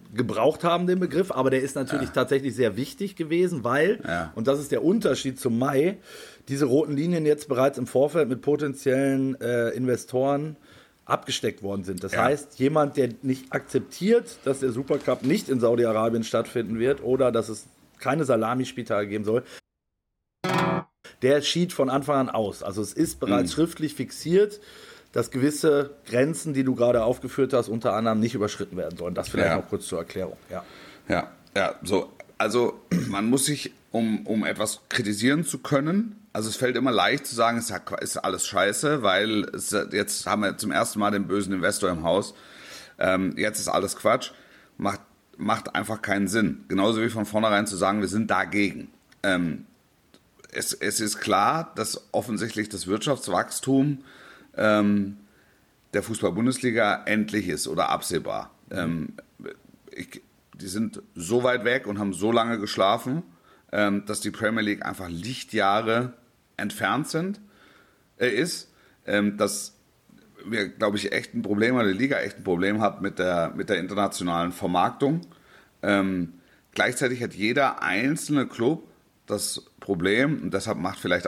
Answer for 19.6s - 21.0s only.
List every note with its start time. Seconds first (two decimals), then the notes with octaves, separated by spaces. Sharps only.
20.44 F#3
20.49 C3
20.54 E3
20.58 F#2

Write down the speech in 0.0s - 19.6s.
gebraucht haben, den Begriff, aber der ist natürlich tatsächlich sehr wichtig gewesen, weil, Ja. und das ist der Unterschied zum Mai, diese roten Linien jetzt bereits im Vorfeld mit potenziellen äh, Investoren abgesteckt worden sind. Das Ja. heißt, jemand, der nicht akzeptiert, dass der Supercup nicht in Saudi-Arabien stattfinden wird oder dass es keine Salamispieltage geben soll,